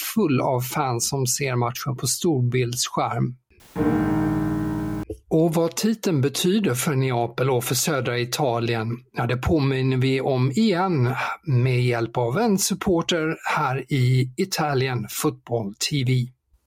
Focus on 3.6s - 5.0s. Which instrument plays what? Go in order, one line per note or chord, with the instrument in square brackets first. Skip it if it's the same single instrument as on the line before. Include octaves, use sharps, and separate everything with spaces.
[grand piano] A#1 G#2 D#3 A#3 D#4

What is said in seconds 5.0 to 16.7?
Och vad titeln betyder för Neapel och för södra Italien, ja det påminner vi om igen med hjälp av en supporter här i Italien Football TV.